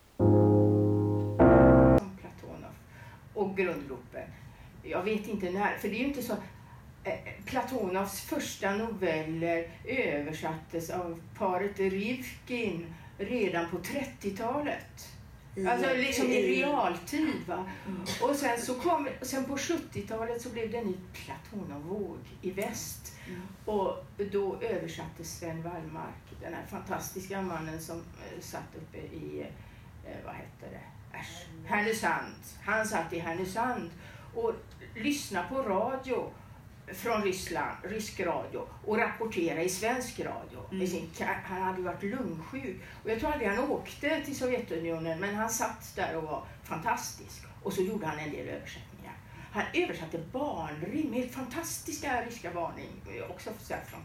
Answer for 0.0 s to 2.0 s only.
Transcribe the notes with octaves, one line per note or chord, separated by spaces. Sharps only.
G#2 F3 C4 F4 G#4
C2 A#2 F3 C4